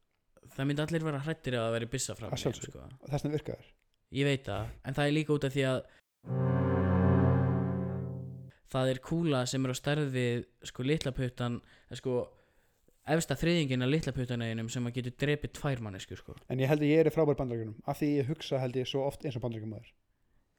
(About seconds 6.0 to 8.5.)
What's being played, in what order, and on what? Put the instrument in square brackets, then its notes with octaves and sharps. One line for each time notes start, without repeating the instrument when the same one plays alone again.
[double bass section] F#2 C3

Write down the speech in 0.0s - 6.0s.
það myndi allir vera hrættir að það veri byssa frá Að mér, sko. þess vegna virkaður Ég veit það, en það er líka út af því að